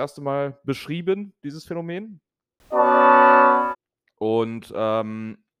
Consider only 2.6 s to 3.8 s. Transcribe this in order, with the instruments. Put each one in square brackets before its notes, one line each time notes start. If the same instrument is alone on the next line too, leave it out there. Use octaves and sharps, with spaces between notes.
[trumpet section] B3 C#4 F#4 D5 A5